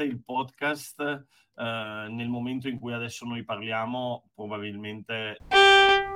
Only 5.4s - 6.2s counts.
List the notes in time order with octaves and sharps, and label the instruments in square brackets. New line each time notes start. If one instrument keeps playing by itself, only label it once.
[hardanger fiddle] G4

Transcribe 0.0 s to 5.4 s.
il podcast eh, nel momento in cui adesso noi parliamo, probabilmente